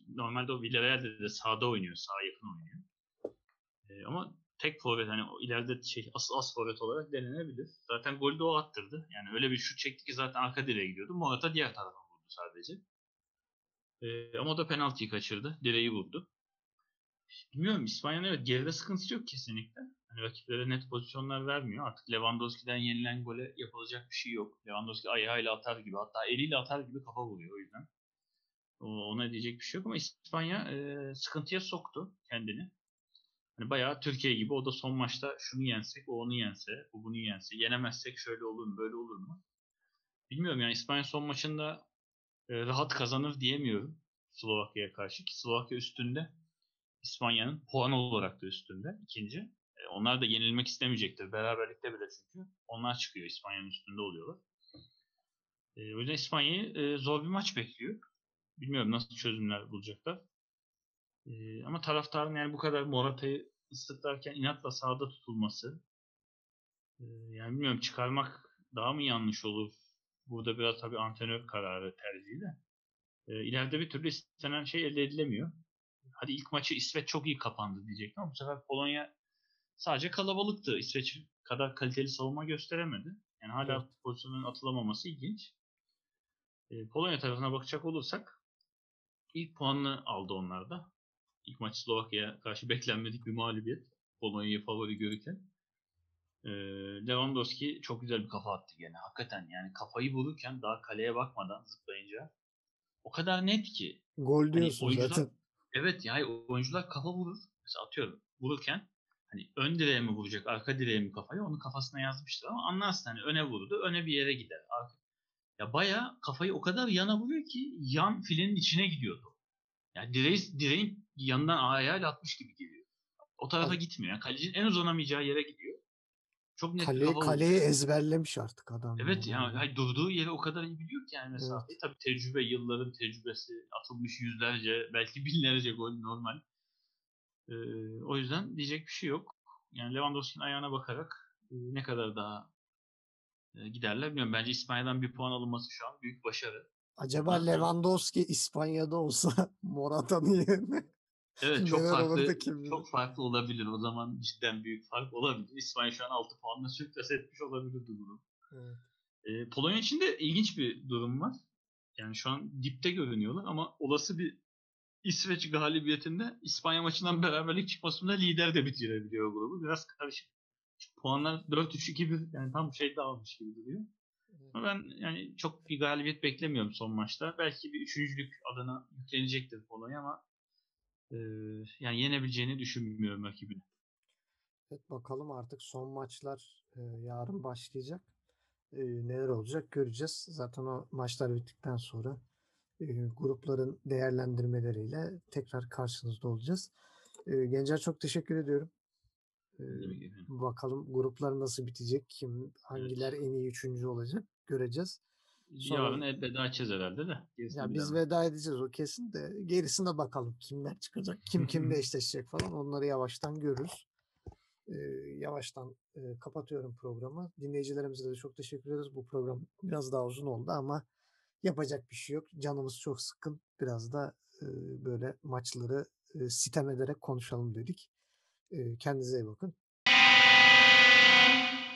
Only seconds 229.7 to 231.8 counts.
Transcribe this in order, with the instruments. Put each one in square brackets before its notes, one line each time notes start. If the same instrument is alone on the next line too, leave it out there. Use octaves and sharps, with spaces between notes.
[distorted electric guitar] B3 C4